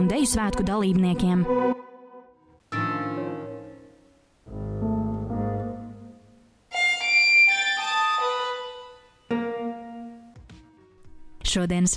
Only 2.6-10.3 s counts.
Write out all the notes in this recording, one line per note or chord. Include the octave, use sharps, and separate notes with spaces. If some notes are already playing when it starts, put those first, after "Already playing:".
A2 D#3 F3 C#4 D4 E6 A6 D7
C#5
G#1
A3
G#2 A#3
F5
D7
G5 A6
A5 D#6
B4
A#3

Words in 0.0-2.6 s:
un deju svētku dalībniekiem.